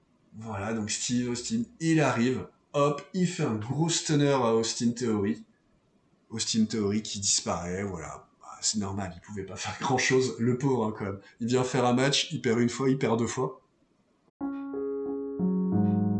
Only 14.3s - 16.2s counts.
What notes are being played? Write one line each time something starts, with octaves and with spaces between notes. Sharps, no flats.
C#4
G#4
C#4
F#3
G#2